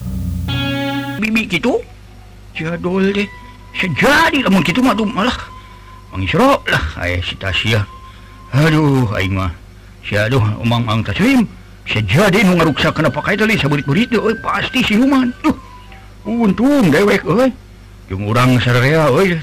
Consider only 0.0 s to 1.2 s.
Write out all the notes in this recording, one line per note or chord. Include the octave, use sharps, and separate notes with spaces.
B1 F2
B2 C#4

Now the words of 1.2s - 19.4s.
bibi kitu. Jadul deh. Sejadi lamun kitu mah malah mangisro lah aya si Tasya. Aduh aing mah. Si aduh umang ang taslim. Sejadi nu ngaruksa kana pakai tali saburit berit euy pasti siluman. Duh. Untung dewek euy. Jeung urang sararea euy